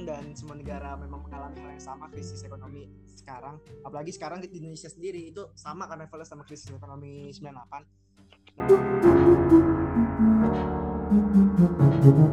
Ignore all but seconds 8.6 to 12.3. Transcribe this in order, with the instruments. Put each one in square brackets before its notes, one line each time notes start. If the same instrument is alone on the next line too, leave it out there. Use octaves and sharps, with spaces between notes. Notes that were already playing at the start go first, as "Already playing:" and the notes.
Already playing: [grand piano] C#2 C3 F3 G#3 B3
[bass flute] G4
[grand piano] F#1 E2 C#3 E3 [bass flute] F4
[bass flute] F4
E4
A#3
A3
[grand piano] D2 D3 F#3 A#3
[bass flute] G#3
G3
F3
[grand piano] A#1 G#2 E3 A3 C#4 [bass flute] C#3
[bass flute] C#3
D#3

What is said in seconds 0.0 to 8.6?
dan semua negara memang mengalami hal yang sama krisis ekonomi sekarang. Apalagi sekarang di Indonesia sendiri itu sama kan levelnya sama krisis ekonomi 98.